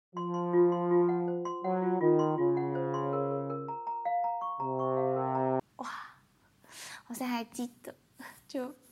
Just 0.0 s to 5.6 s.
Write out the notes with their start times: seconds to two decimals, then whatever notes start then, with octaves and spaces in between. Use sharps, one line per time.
0.15 F3 C6
0.34 C6
0.53 F4
0.72 C6
0.91 F4
1.09 F#5
1.28 C5
1.45 C6
1.64 F#3 F#5
1.82 F4
2.01 D#3 F4
2.19 C6
2.38 C#3 F4
2.57 F#5
2.75 C5
2.94 C6
3.13 A#4
3.31 A#4
3.50 A#4
3.68 A#5
3.87 A#5
4.05 F5
4.24 A#5
4.41 C#6
4.60 C3 A#5
4.79 C#6
4.97 F5
5.16 A#4
5.35 A#5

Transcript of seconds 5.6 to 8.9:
我，哇！我现在还记得，就